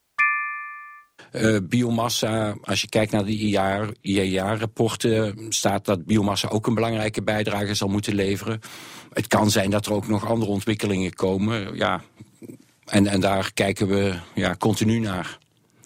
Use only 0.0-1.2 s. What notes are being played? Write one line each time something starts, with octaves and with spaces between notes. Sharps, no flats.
D6 A6 C7 D7 D#7